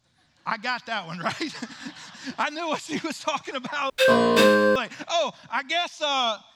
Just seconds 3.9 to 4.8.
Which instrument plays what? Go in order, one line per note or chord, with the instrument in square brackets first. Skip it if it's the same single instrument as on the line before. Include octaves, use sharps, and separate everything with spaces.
[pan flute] C5
[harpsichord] A#1 A#2
[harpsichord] G#2 [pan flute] C5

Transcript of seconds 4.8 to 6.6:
Like, oh, I guess uh,